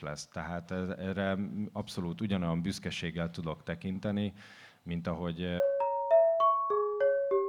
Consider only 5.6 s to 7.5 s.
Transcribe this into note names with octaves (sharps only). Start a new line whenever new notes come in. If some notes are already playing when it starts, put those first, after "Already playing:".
Already playing: C#5
A#5
E5
C#6
G#4
C#5
G4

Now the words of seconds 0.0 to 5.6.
lesz. Tehát erre abszolút ugyanolyan büszkeséggel tudok tekinteni, mint ahogy